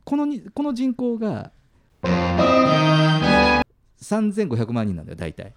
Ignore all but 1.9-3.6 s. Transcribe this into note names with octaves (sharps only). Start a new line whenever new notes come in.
F2 F4 C5
C4 E4 D#5 E5 D#6
D#3 G6
D2 G3 B3 G#5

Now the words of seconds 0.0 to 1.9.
このにこの人口が